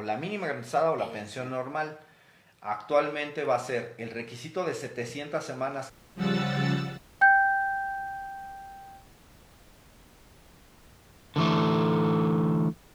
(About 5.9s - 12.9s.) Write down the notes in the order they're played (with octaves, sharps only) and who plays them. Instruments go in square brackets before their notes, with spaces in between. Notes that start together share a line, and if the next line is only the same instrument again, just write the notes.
[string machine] C#3 F3 G3 F#5 E6 A6
[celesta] G5 G6
[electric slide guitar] D3 E3 A3